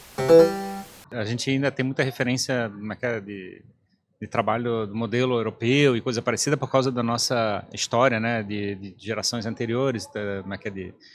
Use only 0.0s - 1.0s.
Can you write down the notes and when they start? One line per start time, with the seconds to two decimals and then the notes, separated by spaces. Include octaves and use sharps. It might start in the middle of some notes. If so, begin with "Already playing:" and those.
0.18 C3
0.29 E3
0.39 G3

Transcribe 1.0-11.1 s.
A gente ainda tem muita referência é de de trabalho do modelo europeu e coisa parecida por causa da nossa história, né, de, de gerações anteriores, da, como é que é de,